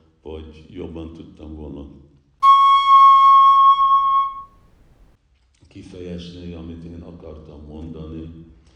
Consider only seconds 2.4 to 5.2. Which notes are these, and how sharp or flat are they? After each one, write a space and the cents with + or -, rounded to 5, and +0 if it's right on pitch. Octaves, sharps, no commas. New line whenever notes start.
C#6 -15